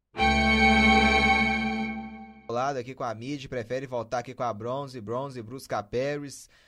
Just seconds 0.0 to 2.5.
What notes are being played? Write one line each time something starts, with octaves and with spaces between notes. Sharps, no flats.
C#2 A3 G5 C#7